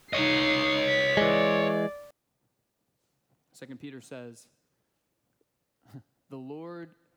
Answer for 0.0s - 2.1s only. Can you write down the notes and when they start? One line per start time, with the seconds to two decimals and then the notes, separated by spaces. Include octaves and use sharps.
0.13 D#4 C#5 D#5 C7
0.89 B6
1.17 E3 G#3 D5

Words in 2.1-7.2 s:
Second Peter says, The Lord